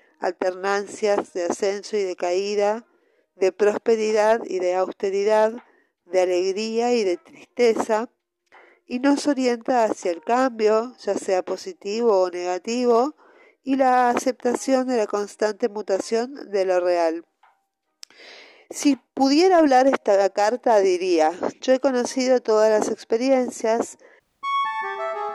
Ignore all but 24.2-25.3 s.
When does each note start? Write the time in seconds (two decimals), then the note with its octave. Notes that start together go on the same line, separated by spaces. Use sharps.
24.44 C#6
24.65 A5
24.83 G4
24.99 E5
25.14 G#4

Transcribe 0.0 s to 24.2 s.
alternancias de ascenso y de caída, de prosperidad y de austeridad, de alegría y de tristeza, y nos orienta hacia el cambio, ya sea positivo o negativo, y la aceptación de la constante mutación de lo real. Si pudiera hablar esta carta diría, yo he conocido todas las experiencias,